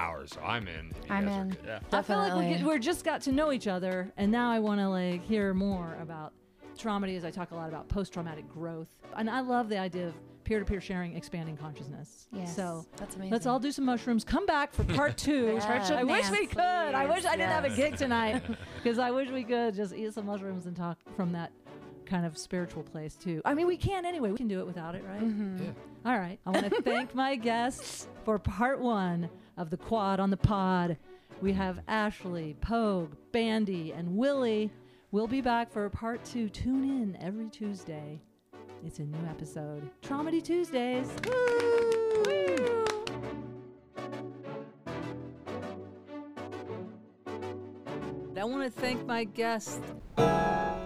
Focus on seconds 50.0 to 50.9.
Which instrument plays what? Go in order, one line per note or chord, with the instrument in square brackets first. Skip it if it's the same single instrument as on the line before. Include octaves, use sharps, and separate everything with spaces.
[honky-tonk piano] C#2 D3 B3 [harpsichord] F#3 E4 [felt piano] A#4 F#5 [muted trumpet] G#5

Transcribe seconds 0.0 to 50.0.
hours. So I'm in. I'm in. good. yeah i feel like we, Definitely. get, we're just got to know each other and now i want to like hear more about traumedy as i talk a lot about post-traumatic growth and i love the idea of peer-to-peer sharing expanding consciousness Yes. so That's amazing. Let's all do some mushrooms. Come back for part two. Church of I wish we Nance, could. I wish I didn't have a gig tonight because I wish we could just eat some mushrooms and talk from that kind of spiritual place too. I mean, we can anyway. We can do it without it, right? Mm-hmm. Yeah. All right. I want to thank my guests for part one of the quad on the pod. We have Ashley, Pogue, Bandy, and Willie. We'll be back for part two. Tune in every Tuesday. It's a new episode. Tromedy Tuesdays. Woo! I want to thank my guests,